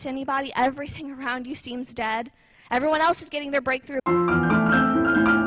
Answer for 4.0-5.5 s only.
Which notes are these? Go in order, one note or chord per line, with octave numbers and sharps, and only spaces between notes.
F3 C6 E6
E2 D6 F6
G6
A3 D6 F6
F6
C4 E6 G6
A2
F6
A2 G6
D6 F6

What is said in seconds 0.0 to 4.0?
to anybody? Everything around you seems dead. Everyone else is getting their breakthrough